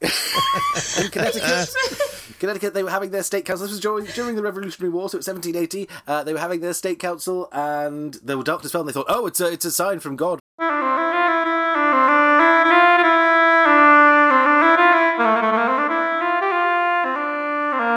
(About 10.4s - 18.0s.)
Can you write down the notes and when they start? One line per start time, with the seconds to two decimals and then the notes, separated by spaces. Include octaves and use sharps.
10.60 E4
10.70 D4
10.81 C4
10.97 E4
11.13 F4
11.28 E4
11.45 E4
11.75 D4
11.93 C4
12.08 D4
12.40 E4
12.64 E4
12.71 F4
12.97 F4
13.03 E4
13.66 D4
14.30 C4
14.46 D4
14.62 E4
14.77 F4
14.93 E4
15.19 A#3
15.25 A3
15.36 A#3
15.42 A3
15.52 A3
15.57 A#3
15.68 C4
15.78 D4
15.89 E4
16.21 F4
16.41 G4
16.52 F4
17.05 C4
17.16 D4
17.72 C4
17.80 A#3